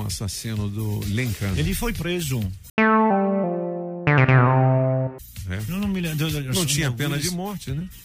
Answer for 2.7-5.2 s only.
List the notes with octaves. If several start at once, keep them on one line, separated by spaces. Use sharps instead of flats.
A3
G3
F3
D3
C3
C3
B2
C3